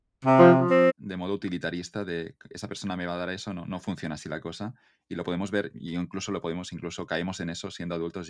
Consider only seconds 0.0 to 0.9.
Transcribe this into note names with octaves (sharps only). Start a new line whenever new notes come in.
C3
F3
F3
C4